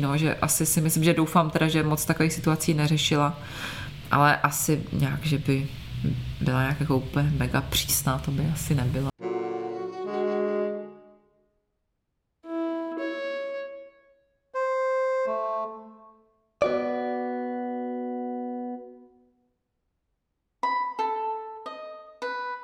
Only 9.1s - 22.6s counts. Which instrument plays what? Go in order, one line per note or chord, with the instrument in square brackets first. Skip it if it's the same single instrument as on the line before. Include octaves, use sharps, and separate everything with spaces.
[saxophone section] A#2 D3 F#3 [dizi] F#4
[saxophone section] D3 G#3
[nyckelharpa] E4
C#5
[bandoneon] C5
A3
[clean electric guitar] B3 F#4 D5
[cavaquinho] B5
A4
D#5
B4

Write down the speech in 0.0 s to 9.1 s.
no, že asi si myslím, že doufám teda, že moc takových situací neřešila. ale asi nějak, že by byla nějak jako úplně mega přísná, to by asi nebyla.